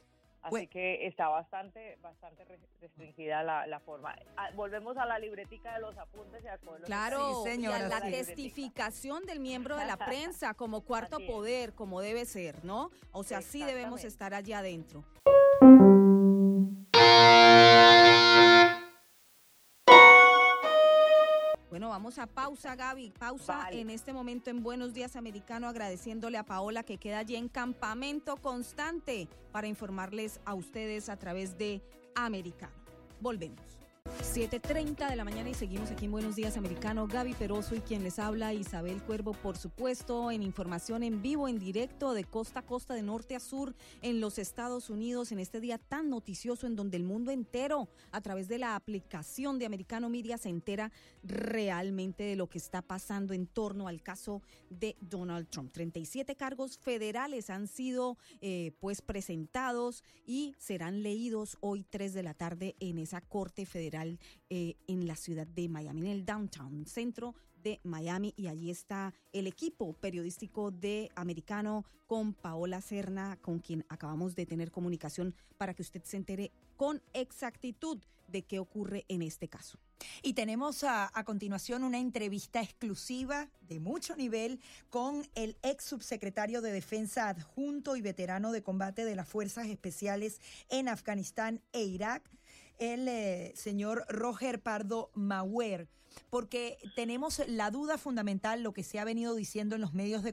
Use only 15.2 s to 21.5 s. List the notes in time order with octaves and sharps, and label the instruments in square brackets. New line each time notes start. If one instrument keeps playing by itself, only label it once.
[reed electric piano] C#5
C4
G3
[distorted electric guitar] F4 A#4
[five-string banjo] B4 A#5 [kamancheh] F#5 C#6
[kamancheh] D#5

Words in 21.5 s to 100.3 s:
Bueno, vamos a pausa, Gaby. Pausa Vale. en este momento en Buenos Días Americano, agradeciéndole a Paola que queda allí en campamento constante para informarles a ustedes a través de Americano. Volvemos. 7.30 de la mañana y seguimos aquí en Buenos Días Americano. Gaby Peroso y quien les habla, Isabel Cuervo, por supuesto, en información en vivo, en directo, de costa a costa, de norte a sur, en los Estados Unidos, en este día tan noticioso en donde el mundo entero, a través de la aplicación de Americano Media, se entera realmente de lo que está pasando en torno al caso de Donald Trump. 37 cargos federales han sido eh, pues presentados y serán leídos hoy 3 de la tarde en esa corte federal eh, en la ciudad de Miami, en el downtown centro de Miami y allí está el equipo periodístico de Americano con Paola Cerna, con quien acabamos de tener comunicación para que usted se entere con exactitud de qué ocurre en este caso. Y tenemos a, a continuación una entrevista exclusiva de mucho nivel con el ex subsecretario de Defensa adjunto y veterano de combate de las Fuerzas Especiales en Afganistán e Irak, el eh, señor Roger Pardo Mauer, porque tenemos la duda fundamental, lo que se ha venido diciendo en los medios de